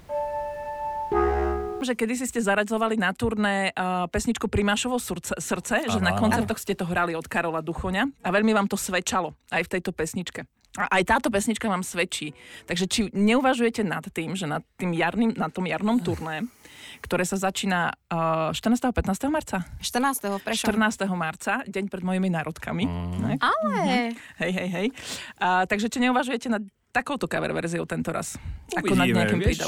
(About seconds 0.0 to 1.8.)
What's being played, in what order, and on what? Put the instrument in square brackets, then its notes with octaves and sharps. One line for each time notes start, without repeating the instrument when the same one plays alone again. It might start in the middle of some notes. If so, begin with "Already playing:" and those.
[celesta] D5 [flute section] A5
[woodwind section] C#2 [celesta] F4 F#5 D#6 [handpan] G#4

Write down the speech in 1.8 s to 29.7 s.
že kedysi ste zaradzovali na turné uh, pesničku Primášovo srdce, srdce že Áno, na koncertoch ste to hrali od Karola Duchoňa a veľmi vám to svedčalo aj v tejto pesničke. A aj táto pesnička vám svedčí. Takže či neuvažujete nad tým, že nad tým jarným, na tom jarnom turné, ktoré sa začína uh, 14. a 15. marca? 14. v Prešove. 14. marca, deň pred mojimi národkami. Mm. Ale Hej, hej, hej. A, takže či neuvažujete nad takouto cover verziou tento raz? Ako nad nejakým vieš